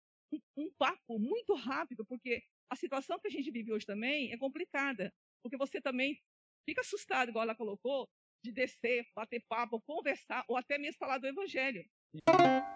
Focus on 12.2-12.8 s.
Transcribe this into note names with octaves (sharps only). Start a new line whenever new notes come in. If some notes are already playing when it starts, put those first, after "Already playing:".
E4
F#4
F4
C4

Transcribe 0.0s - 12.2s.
um papo muito rápido, porque a situação que a gente vive hoje também é complicada, porque você também fica assustado, igual ela colocou, de descer, bater papo, conversar, ou até mesmo falar do evangelho, sim.